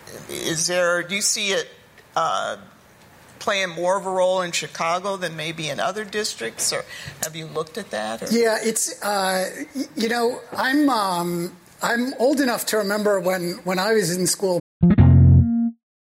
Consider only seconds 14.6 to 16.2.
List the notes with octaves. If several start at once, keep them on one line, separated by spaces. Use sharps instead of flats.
F3
G#3
F2 C3 A#3